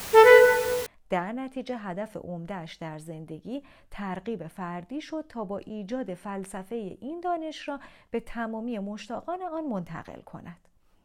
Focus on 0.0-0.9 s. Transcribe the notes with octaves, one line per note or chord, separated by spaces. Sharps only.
A4
B4